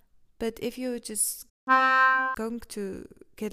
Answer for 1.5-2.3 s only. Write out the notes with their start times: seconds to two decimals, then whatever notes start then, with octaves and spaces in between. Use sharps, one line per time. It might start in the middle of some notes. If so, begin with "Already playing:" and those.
1.69 C4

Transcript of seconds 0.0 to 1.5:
but if you're just